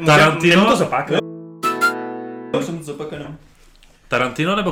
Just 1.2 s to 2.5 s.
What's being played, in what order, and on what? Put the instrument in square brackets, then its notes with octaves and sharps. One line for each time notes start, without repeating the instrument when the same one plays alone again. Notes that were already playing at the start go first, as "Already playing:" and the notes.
Already playing: [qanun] E3 A3
[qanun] B2 A3 E4 A4 [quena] E6
[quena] F6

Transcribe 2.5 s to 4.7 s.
Jo, jsem to zopakoval. Tarantino nebo